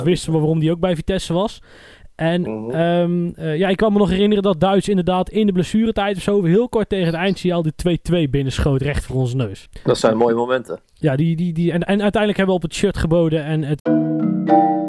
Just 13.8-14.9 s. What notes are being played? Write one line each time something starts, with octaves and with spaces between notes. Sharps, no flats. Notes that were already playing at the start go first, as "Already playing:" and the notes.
D#3 A#3 D#4 B4 E5
F#3 A3
D#4 E4 A#4 D5 F5 G5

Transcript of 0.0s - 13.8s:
wisten we waarom die ook bij Vitesse was. En Mhm. ehm, eh, ja, ik kan me nog herinneren dat Duits inderdaad in de blessuretijd of zo heel kort tegen het eindsignaal de 2-2 binnenschoot recht voor onze neus. Dat zijn mooie momenten. Ja, die, die, die, en, en uiteindelijk hebben we op het shirt geboden en het